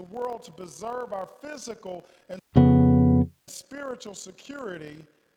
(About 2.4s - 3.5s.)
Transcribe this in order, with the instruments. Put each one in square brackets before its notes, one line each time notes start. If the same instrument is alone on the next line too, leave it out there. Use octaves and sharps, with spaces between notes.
[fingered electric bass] F2 C#3 B3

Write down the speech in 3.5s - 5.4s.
spiritual security.